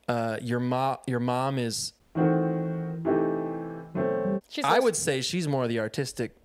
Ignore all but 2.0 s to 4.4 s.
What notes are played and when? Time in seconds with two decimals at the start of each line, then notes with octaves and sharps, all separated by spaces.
2.15 D#3 E3 A3 C4 F#4
3.05 C3 E3 A3 D#4 G4
3.94 B2 F#3 A3 C4
4.25 G3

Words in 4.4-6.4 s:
She's I would say she's more the artistic.